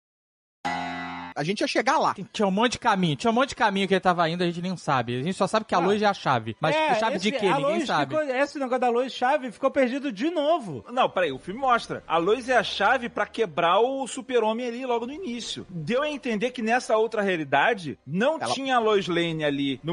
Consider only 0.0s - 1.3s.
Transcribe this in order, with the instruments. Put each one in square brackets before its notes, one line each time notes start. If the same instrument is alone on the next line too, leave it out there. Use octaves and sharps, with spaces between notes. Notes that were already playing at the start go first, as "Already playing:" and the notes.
[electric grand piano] F2 F5 B6 [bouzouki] F#4 G#5